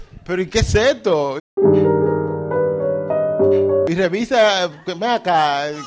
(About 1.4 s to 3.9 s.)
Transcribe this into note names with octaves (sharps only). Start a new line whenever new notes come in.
G4
G2 D#3 G3 G#4
A#4
G#4
A#4
A#4
B4
C#5
D#5
G2 G3 C#5
C#5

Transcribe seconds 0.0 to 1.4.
pero ¿y qué es esto?